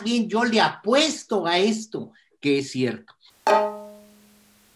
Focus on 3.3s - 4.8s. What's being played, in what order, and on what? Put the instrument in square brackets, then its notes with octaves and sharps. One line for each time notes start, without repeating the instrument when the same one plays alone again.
[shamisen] G#3 D#5 A5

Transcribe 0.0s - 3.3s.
bien yo le apuesto a esto que es cierto.